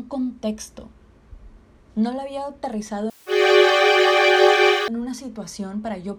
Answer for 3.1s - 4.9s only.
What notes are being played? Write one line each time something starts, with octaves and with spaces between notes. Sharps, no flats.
F#4 G#4 D5 G5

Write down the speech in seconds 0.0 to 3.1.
contexto. No la había aterrizado